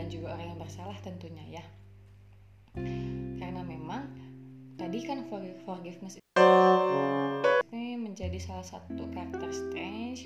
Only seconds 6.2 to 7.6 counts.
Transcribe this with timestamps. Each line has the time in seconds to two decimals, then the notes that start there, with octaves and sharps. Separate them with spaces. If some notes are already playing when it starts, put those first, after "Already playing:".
6.36 F#3 C5 D5
6.90 C#3
7.44 B4 C#5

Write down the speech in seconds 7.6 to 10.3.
itu menjadi salah satu karakter strange